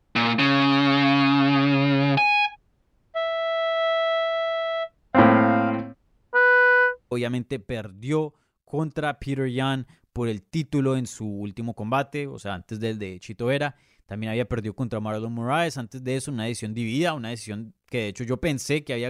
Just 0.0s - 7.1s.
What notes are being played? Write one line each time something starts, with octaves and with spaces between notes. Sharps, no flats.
A#2
C#3
G#5
E5
A2 A#3 C4 F5
B4